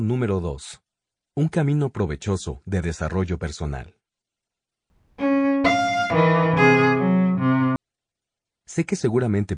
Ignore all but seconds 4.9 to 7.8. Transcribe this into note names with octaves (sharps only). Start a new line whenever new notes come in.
C#4
F5
D#3 E3
C3 G#4
F#3
C3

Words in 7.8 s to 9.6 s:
Sé que seguramente